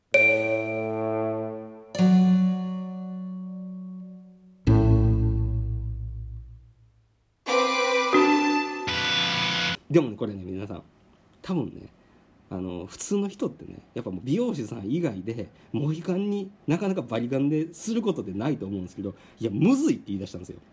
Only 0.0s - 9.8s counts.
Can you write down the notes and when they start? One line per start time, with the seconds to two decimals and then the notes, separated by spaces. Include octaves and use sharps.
0.14 A2 C#5 D7
1.95 F#3 D5
4.67 A#1 A2 C#4
7.47 C4 B4 D6
8.13 D4 F#4 A5
8.88 F2 B4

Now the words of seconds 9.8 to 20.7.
でもねこれね皆さん多分ねあの普通の人ってねやっぱもう美容師さん以外でモヒカンになかなかバリカンですることってないと思うんですけどいやむずいって言い出したんですよ。